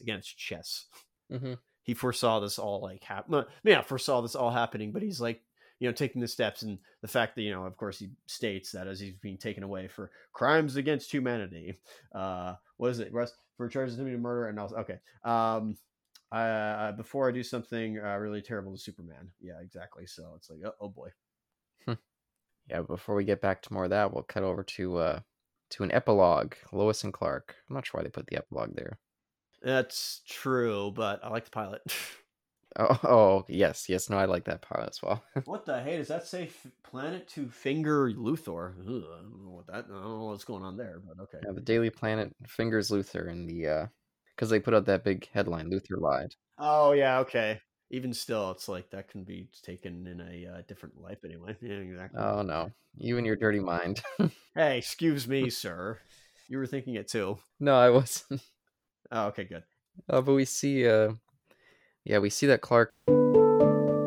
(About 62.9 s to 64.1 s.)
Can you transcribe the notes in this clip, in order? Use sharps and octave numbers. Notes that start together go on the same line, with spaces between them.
D3 B3 D4 B4
A4
D3 A3 D4 D5
D5